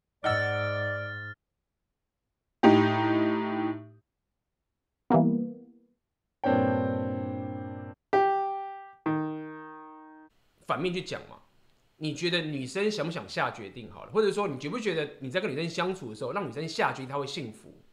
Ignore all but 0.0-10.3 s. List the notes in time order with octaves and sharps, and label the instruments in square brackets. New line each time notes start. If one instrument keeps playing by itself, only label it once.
[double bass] G#2 [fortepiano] D#4 F#5 E6 [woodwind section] D5 [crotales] F6 A6
[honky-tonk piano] A2 D#4 G4
[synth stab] E3 G3 A#3 B3
[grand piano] G2 A#2 C4 D4 C#5 G5
[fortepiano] G4
D#3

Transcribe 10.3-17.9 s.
反面去讲嘛。你觉得女生想不想下决定好了，或者说你觉不觉得你在跟女生相处的时候，让女生下决定她会幸福？